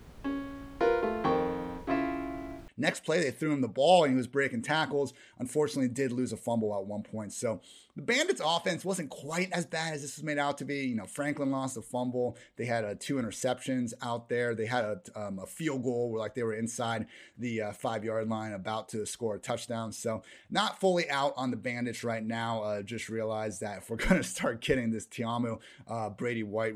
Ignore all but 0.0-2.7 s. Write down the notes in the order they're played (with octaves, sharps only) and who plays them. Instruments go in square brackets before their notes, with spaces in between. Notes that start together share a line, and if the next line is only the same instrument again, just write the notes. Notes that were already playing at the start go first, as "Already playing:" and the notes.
[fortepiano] C#4
F4 A#4 B4
A3 F4
F2 D#3 G5 C#6
C#3 E4 F4 E5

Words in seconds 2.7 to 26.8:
Next play, they threw him the ball, and he was breaking tackles. Unfortunately, did lose a a fumble at one point. So the Bandits offense wasn't quite as bad as this was made out to be. You know, Franklin lost a fumble. They had uh, two interceptions out there. They had a, um, a, field goal where like they were inside the uh, five yard line about to score a touchdown. So not fully out on the Bandits right now. Uh, just realized that if we're going to start getting this Ta'amu uh, Brady White